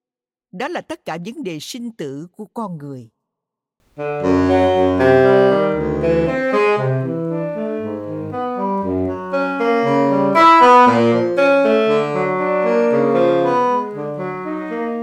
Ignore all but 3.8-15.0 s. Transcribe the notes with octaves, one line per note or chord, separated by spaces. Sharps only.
D3
F#2
F#3
F#2
C3
G3
D#3
D2
E3
C4
G#3
C3
E3
D4
A3
G#2
D#3
B3
G3
F#2
F#3
C#4
A#3
C#3
G3
E4
B3
A#2
F3
C#4
A3
D3
F#3
D4
A#3
C#3
F3
B3
G#3
D3
F#3
D#4
A#3